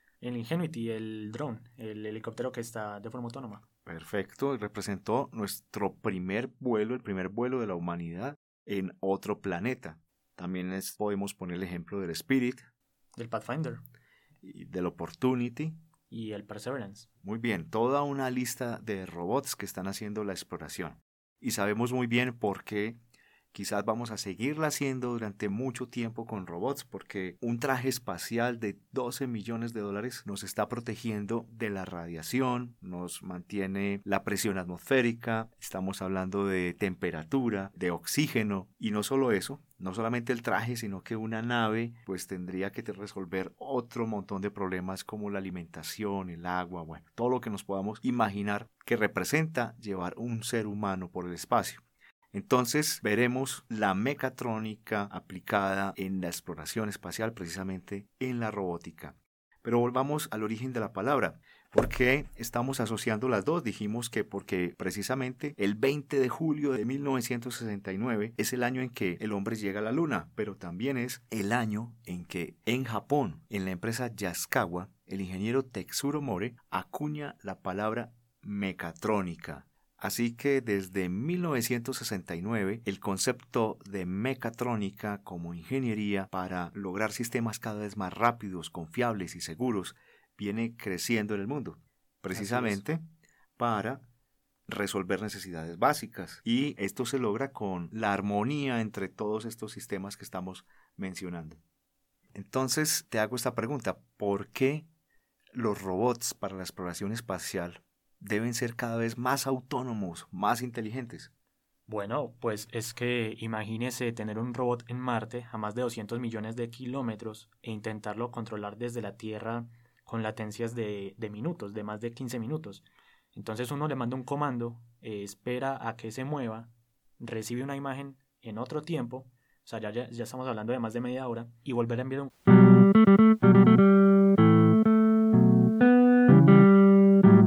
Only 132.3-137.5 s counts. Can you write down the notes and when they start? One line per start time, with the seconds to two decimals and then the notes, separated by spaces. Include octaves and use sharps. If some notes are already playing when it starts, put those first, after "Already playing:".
132.47 B2 F#3 G3
132.95 A3
133.07 G3
133.19 A3
133.42 B2 F#3 G3
133.55 G3
133.67 A3
133.78 G3
134.38 A2 E3 A3
134.85 A3
135.33 B2 F#3
135.81 B3
136.28 C#3 E3 G3
136.48 G3
137.23 A2 F#3 G3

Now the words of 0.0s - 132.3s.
El Ingenuity, el drone, el helicóptero que está de forma autónoma. Perfecto, representó nuestro primer vuelo, el primer vuelo de la humanidad en otro planeta. También podemos poner el ejemplo del Spirit. Del Pathfinder. Y del Opportunity y el Perseverance. Muy bien, toda una lista de robots que están haciendo la exploración. Y sabemos muy bien por qué quizás vamos a seguirla haciendo durante mucho tiempo con robots porque un traje espacial de 12 millones de dólares nos está protegiendo de la radiación, nos mantiene la presión atmosférica, estamos hablando de temperatura, de oxígeno y no solo eso, no solamente el traje, sino que una nave pues tendría que resolver otro montón de problemas como la alimentación, el agua, bueno, todo lo que nos podamos imaginar que representa llevar un ser humano por el espacio. Entonces veremos la mecatrónica aplicada en la exploración espacial, precisamente en la robótica. Pero volvamos al origen de la palabra. ¿Por qué estamos asociando las dos? Dijimos que porque precisamente el 20 de julio de 1969 es el año en que el hombre llega a la luna, pero también es el año en que en Japón, en la empresa Yaskawa, el ingeniero Tetsuro More acuña la palabra mecatrónica Así que desde 1969 el concepto de mecatrónica como ingeniería para lograr sistemas cada vez más rápidos, confiables y seguros viene creciendo en el mundo, precisamente para resolver necesidades básicas. Y esto se logra con la armonía entre todos estos sistemas que estamos mencionando. Entonces te hago esta pregunta, ¿por qué los robots para la exploración espacial deben ser cada vez más autónomos, más inteligentes. Bueno, pues es que imagínese tener un robot en Marte a más de 200 millones de kilómetros e intentarlo controlar desde la Tierra con latencias de, de minutos, de más de 15 minutos. Entonces uno le manda un comando, eh, espera a que se mueva, recibe una imagen en otro tiempo, o sea, ya, ya, estamos hablando de más de media hora, y volver a enviar un